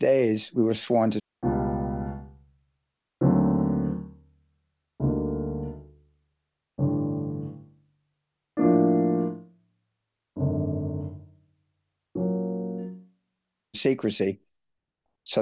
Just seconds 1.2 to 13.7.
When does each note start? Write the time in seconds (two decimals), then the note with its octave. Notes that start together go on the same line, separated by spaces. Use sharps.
1.43 C#2 B2 G3
3.21 D#2 D3 F#3 A3 C4
5.00 D2 D3 G3 A#3 D#4
6.78 A1 G2 D3 G3
8.57 A2 F3 A#3 D4
10.36 G#1 F#2 D3
12.15 A#2 F#3 A#3 C#4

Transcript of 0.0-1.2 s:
days we were sworn to